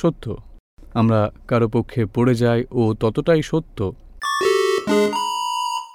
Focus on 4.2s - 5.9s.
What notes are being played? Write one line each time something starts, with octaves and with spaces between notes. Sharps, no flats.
C#6 D6 A6
F#4 G4 A4
G#3 D4 G#4
A#5 B5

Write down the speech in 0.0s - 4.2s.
সত্য। আমরা কারও পক্ষে পড়ে যাই, ও ততটাই সত্য।